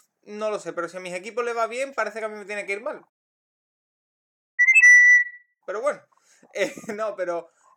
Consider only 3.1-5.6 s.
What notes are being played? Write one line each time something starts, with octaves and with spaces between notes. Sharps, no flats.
B6
C7
E7
B6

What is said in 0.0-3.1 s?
no lo sé, pero si a mis equipos le va bien, parece que a mí me tiene que ir mal.